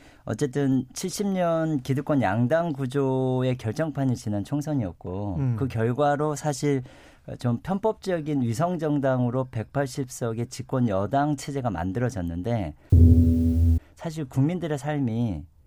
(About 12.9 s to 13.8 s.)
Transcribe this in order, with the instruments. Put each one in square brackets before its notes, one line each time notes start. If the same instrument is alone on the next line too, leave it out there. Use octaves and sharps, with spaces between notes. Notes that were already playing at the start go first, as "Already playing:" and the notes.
[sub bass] E2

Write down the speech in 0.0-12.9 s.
어쨌든 70년 기득권 양당 구조의 결정판이 지난 총선이었고 음. 그 결과로 사실 좀 편법적인 위성정당으로 180석의 집권 여당 체제가 만들어졌는데